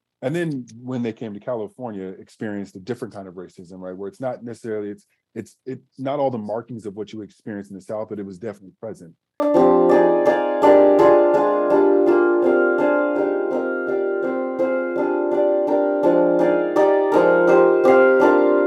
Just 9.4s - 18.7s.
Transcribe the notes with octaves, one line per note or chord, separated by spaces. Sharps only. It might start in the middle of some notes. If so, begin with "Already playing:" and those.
Already playing: D4
F3 C4 G4
D#4 G#4 D5
D#4 G#4 D5 F5
G#3 D4 G4 A#4
G#3 D4 F4 G#4
G#3 D4 F4 G#4
G3 D4 G4
A#3 F4 G#4
C4 G4 A#4 F5
D4 G#4 C5 F5
G#3 D#4 G4 A#4
C4 G4 A#4 D#5
D#4 G4 D5 F5
C4 G4 C5
C4 F4 G#4 C5
G3 D4 G#4
D4 G4 D5
D4 G4 A#4
F3 G#3 D4
D#4 G#4 D5 F5
D#4 G4 D5
F3 G#3 D#4 A#4
D#4 G4 C5
C4 G4 C5 F5
G3 D4 F4 A#4